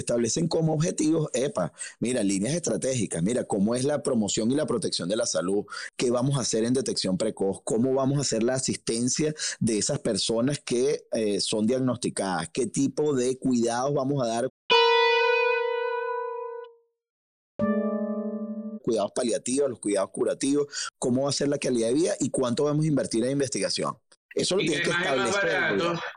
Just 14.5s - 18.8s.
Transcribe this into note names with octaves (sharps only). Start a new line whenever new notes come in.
A#4 B4 A#5 B5
G#3 A3 D5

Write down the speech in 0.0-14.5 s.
establecen como objetivos, EPA, mira, líneas estratégicas, mira, cómo es la promoción y la protección de la salud, qué vamos a hacer en detección precoz, cómo vamos a hacer la asistencia de esas personas que eh, son diagnosticadas, qué tipo de cuidados vamos a dar,